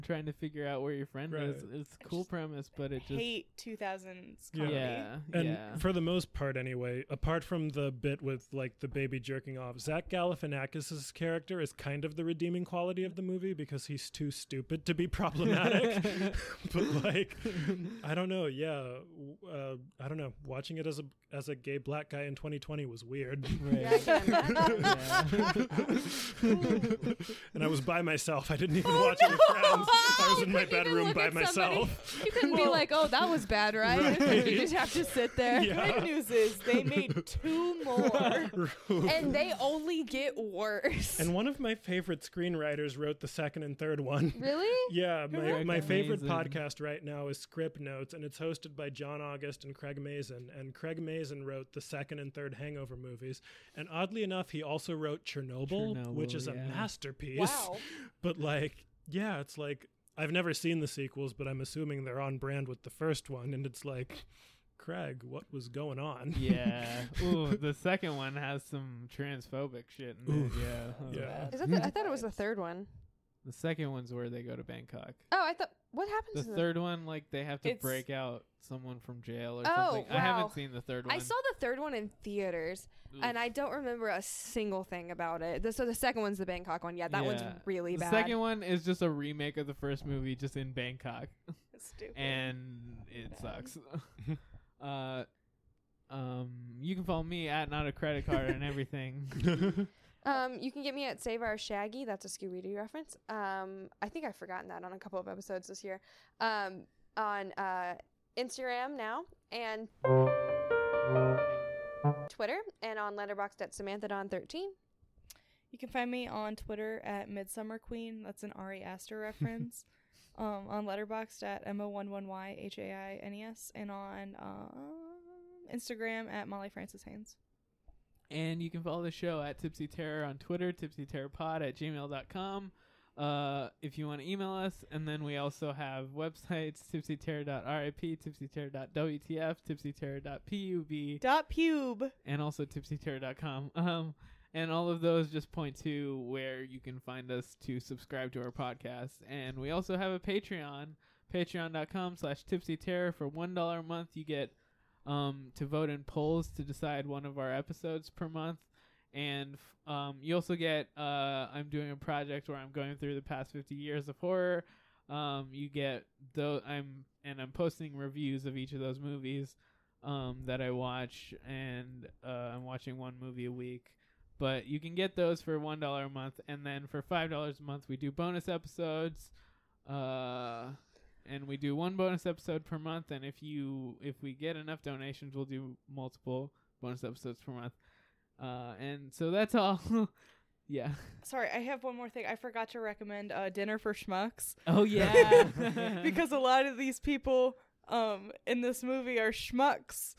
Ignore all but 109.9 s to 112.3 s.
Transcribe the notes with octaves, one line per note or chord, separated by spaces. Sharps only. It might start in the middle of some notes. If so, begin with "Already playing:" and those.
C3 C5
D5
D5
A#4
D5
C3
D#5
D5
D3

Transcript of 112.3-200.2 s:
Twitter, and on Letterboxd at Samantha Dawn thirteen. You can find me on Twitter at Midsummer Queen. That's an Ari Aster reference. um, on Letterboxd at M-O-1-1-Y-H-A-I-N-E-S. And on um, Instagram at Molly Francis Haynes. And you can follow the show at Tipsy Terror on Twitter, tipsyterrorpod at gmail.com. Uh, if you want to email us, and then we also have websites tipsyterror.rip, tipsyterror.wtf, tipsyterror.pub, Dot pube. and also tipsyterror.com. Um, and all of those just point to where you can find us to subscribe to our podcast. And we also have a Patreon, patreon.com slash tipsyterror. For $1 a month, you get um, to vote in polls to decide one of our episodes per month. And um, you also get, uh, I'm doing a project where I'm going through the past 50 years of horror. Um, you get, though, I'm, and I'm posting reviews of each of those movies um, that I watch, and uh, I'm watching one movie a week. But you can get those for one dollar a month, and then for five dollars a month, we do bonus episodes. Uh, and we do one bonus episode per month. And if you if we get enough donations, we'll do multiple bonus episodes per month. Uh, and so that's all. yeah. Sorry, I have one more thing. I forgot to recommend uh, Dinner for Schmucks. Oh yeah, because a lot of these people um in this movie are schmucks.